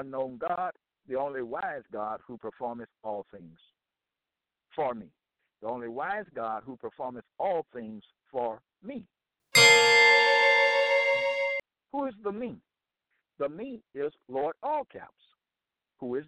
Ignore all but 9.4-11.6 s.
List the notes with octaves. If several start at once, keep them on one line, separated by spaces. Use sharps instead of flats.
A#3 C5 C#5 A5 A#5 D#6 C7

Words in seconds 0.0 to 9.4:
unknown God, the only wise God who performeth all things for me. The only wise God who performeth all things for me.